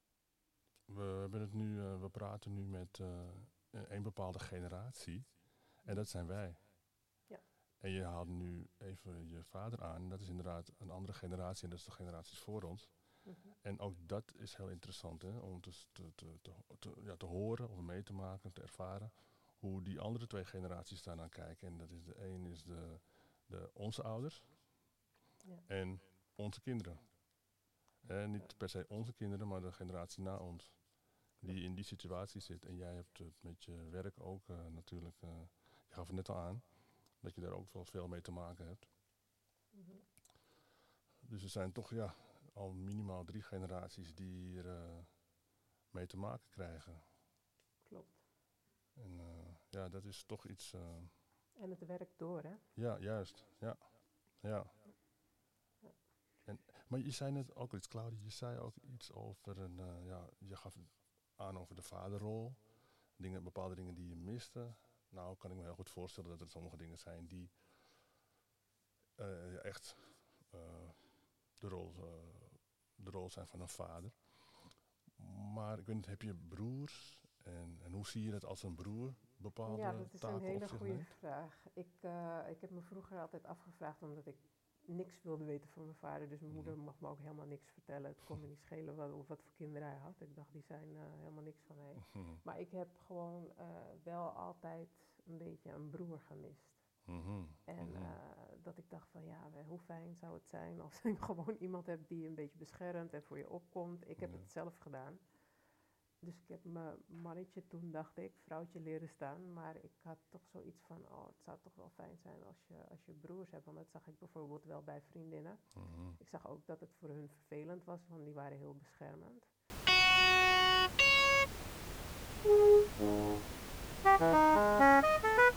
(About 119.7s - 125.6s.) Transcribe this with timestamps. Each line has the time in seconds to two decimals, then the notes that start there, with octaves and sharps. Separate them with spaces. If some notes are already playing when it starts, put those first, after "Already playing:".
119.88 F#4
121.00 C#5
122.45 G#4
122.99 G#2
124.05 G4
124.20 E3
124.32 D#4
124.55 G#3
124.79 C#4
125.03 D#5
125.23 A4
125.38 B4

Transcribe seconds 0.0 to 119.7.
we hebben het nu, eh, we praten nu met eh, een bepaalde generatie. En dat zijn wij. En je haalt nu even je vader aan. Dat is inderdaad een andere generatie en dat is de generaties voor ons. Mhm. En ook dat is heel interessant hè, om te, te, te, te, te- ja, te horen of mee te maken, te ervaren. Hoe die andere twee generaties daar naar kijken. En dat is de een is de, de, onze ouders Ja. en onze kinderen. En niet per se onze kinderen, maar de generatie na ons. Die in die situatie zit. En jij hebt het met je werk ook eh, natuurlijk. eh, je gaf het net al aan. Dat je daar ook wel veel mee te maken hebt. Mhm. Dus er zijn toch ja, al minimaal drie generaties die hier eh, mee te maken krijgen. Klopt. En eh, ja, dat is toch iets. eh, En het werkt door, hè? ja, juist. Ja. ja. En, maar je zei net ook iets, Claudia, je zei ook iets over een. ja, je gaf aan over de vaderrol. Dingen, bepaalde dingen die je miste. Nou, kan ik me heel goed voorstellen dat er sommige dingen zijn die eh, echt eh, de, rol, eh, de rol zijn van een vader. Maar ik weet niet, heb je broers? En, en hoe zie je dat als een broer bepaalde ja, dat is taken een hele goede vraag. Ik, ik heb me vroeger altijd afgevraagd omdat ik niks wilde weten van mijn vader. Dus mijn Mhm. moeder mag me ook helemaal niks vertellen. Het kon me niet schelen wat, of wat voor kinderen hij had. Ik dacht, die zijn eh, helemaal niks van mij. Mhm. Maar ik heb gewoon eh, wel altijd een beetje een broer gemist. Mhm. En Mhm. eh, dat ik dacht van ja, hoe fijn zou het zijn als je gewoon iemand hebt die een beetje beschermt en voor je opkomt. Ik heb het zelf gedaan. Dus ik heb mijn mannetje toen, dacht ik, vrouwtje leren staan. Maar ik had toch zoiets van, oh, het zou toch wel fijn zijn als je, als je broers hebt. Want dat zag ik bijvoorbeeld wel bij vriendinnen. Mhm. Ik zag ook dat het voor hun vervelend was, want die waren heel beschermend.